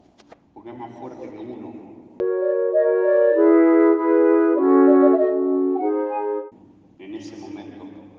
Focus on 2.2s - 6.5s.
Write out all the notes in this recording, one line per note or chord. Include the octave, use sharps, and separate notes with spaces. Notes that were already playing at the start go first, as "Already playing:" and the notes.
Already playing: F#4 A#4 C#5
D5
F#4 A#4 C#5 D#5
D5
E4 G#4 B4
E4 G#4 B4
C#4 F#4 A4 D5
D5
D5
E5
C#4 F#4 A4 D#5
G5
D#4 G#4 C5 F#5
G#5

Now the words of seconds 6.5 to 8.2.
en ese momento.